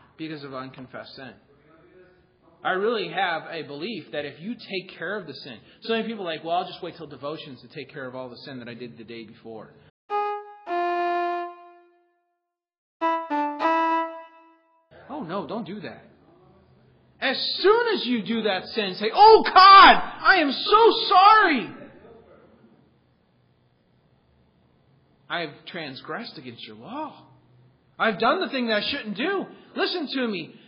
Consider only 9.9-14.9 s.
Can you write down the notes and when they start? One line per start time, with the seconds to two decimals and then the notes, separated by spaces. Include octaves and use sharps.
10.10 G#4
10.68 F4
13.02 E4
13.30 D4
13.60 E4